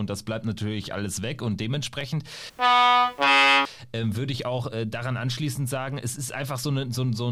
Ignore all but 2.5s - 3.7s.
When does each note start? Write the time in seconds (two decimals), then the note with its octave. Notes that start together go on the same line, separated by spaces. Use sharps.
2.60 B3
3.20 C#3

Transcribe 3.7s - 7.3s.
äh, würde ich auch äh, daran anschließend sagen, es ist einfach so, eine, so, so,